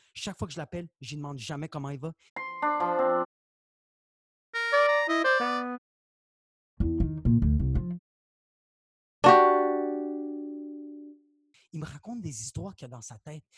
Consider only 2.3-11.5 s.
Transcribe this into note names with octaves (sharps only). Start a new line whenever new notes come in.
C6
D4
F3
C4
A#4
D5
A#5
E4 D#5
C5 D5
B3
E2
D#3
A#2
D2
C2
F3
D4 F#4 G4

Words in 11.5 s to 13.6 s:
Il me raconte des histoires qu'il a dans sa tête.